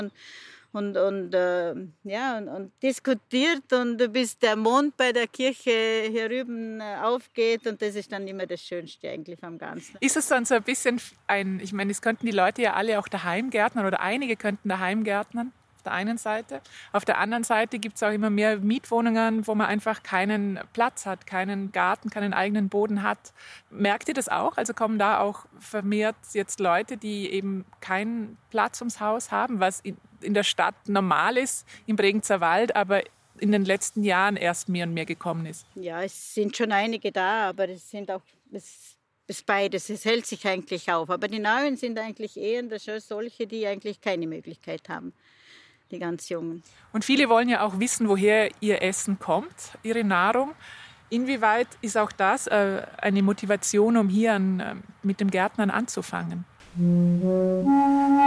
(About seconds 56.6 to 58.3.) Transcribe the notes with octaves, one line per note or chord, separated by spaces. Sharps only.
F3
F#3
C#4